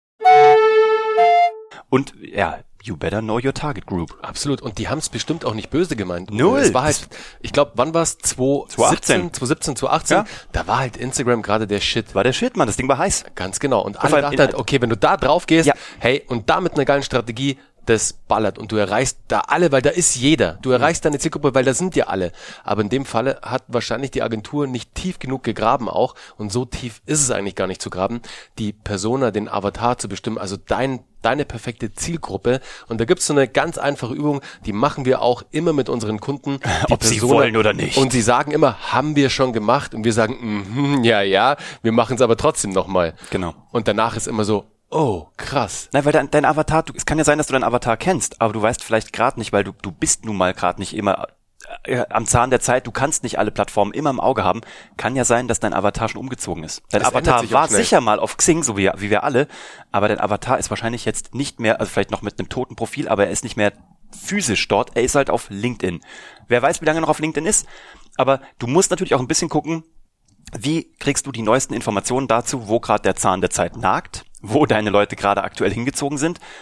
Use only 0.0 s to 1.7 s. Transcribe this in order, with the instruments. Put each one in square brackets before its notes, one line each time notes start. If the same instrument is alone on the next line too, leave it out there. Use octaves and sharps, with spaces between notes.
[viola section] A4 [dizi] F#5
[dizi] F5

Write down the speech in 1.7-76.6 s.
und ja, you better know your target group. Absolut. Und die haben es bestimmt auch nicht böse gemeint. Null. Es war halt, ich glaube, wann war's? 2017, 2018. 2017, 2018? Ja. Da war halt Instagram gerade der Shit. War der Shit, Mann, das Ding war heiß. Ganz genau. Und alle dachten halt, okay, wenn du da drauf gehst, Ja. hey, und da mit einer geilen Strategie, das ballert und du erreichst da alle, weil da ist jeder. Du erreichst deine Zielgruppe, weil da sind ja alle. Aber in dem Falle hat wahrscheinlich die Agentur nicht tief genug gegraben auch und so tief ist es eigentlich gar nicht zu graben, die Persona, den Avatar zu bestimmen, also dein deine perfekte Zielgruppe. Und da gibt's so eine ganz einfache Übung, die machen wir auch immer mit unseren Kunden. Die Ob sie wollen oder nicht. Und sie sagen immer, haben wir schon gemacht. Und wir sagen, mhm, ja, ja, wir machen es aber trotzdem nochmal. Genau. Und danach ist immer so, oh, krass. Nein, weil dein, dein Avatar, du, es kann ja sein, dass du deinen Avatar kennst, aber du weißt vielleicht gerade nicht, weil du, du bist nun mal gerade nicht immer äh, am Zahn der Zeit, du kannst nicht alle Plattformen immer im Auge haben. Kann ja sein, dass dein Avatar schon umgezogen ist. Dein Das Avatar war schnell. sicher mal auf Xing, so wie, wie wir alle, aber dein Avatar ist wahrscheinlich jetzt nicht mehr, also vielleicht noch mit einem toten Profil, aber er ist nicht mehr physisch dort, er ist halt auf LinkedIn. Wer weiß, wie lange er noch auf LinkedIn ist, aber du musst natürlich auch ein bisschen gucken, Wie kriegst du die neuesten Informationen dazu, wo gerade der Zahn der Zeit nagt, wo deine Leute gerade aktuell hingezogen sind?